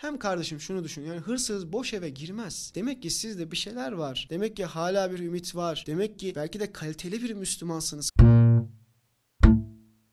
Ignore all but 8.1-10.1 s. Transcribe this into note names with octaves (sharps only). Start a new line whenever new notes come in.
A#2
A2